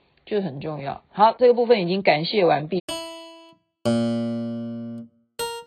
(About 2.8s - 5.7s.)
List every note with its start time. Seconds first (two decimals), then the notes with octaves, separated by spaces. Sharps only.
2.89 E4
3.86 A#2
5.39 A#4